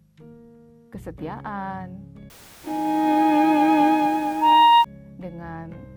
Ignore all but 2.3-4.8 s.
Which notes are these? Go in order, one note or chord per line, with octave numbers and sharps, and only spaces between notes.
D#4 G#5
A#5